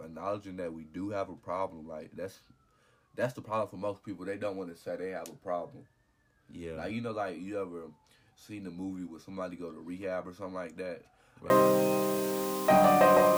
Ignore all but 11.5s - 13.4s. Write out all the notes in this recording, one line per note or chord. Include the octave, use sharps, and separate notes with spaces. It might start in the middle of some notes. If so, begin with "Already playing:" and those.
Already playing: C3 D#3 G3 C4 C5 D#5
G2 D3 F#3 D#5 G5
D5 F#5
C5 D#5
C5 D#5